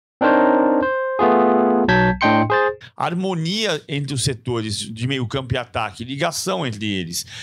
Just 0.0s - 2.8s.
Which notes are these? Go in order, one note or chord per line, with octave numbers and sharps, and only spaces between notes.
C4 D4 D#4 A#4 C5 C#5
C5
A3 B3 F4 G#4
B1 F#3 A5 G6 G#6 B6
A2 D4 D#5 G5 C6 C#7
G#4 C5 A6